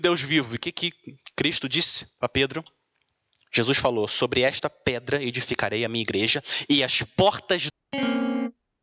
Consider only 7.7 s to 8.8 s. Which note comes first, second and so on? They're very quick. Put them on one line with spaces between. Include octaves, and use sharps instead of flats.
C#4 C4 A#3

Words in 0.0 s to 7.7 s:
Deus vivo. O que, que Cristo disse a Pedro? Jesus falou: Sobre esta pedra edificarei a minha igreja, e as portas